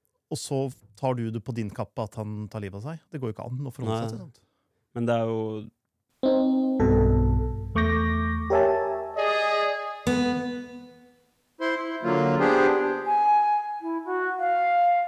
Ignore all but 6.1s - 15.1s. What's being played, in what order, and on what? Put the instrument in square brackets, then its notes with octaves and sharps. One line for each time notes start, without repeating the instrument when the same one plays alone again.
[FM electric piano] C4 D#4
B1 G2 B2 A4
E2 A3 C#6 D6 G6 A#6
G4 A#4 C#5 E5 G#5 A5
[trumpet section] G#4 [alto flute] D5 [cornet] D#5
[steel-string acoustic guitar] B3
[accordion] E4 C5 C6
E4
D3 F#3 A#3 F4
B3 D4 G4 G#4 C5
[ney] G#5
E4
F#4
F5